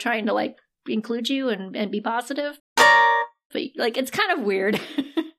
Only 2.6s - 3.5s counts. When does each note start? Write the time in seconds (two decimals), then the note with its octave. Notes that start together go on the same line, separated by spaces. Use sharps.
2.77 A#4 C#5 D5 A#5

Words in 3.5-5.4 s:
But like, it's kind of weird.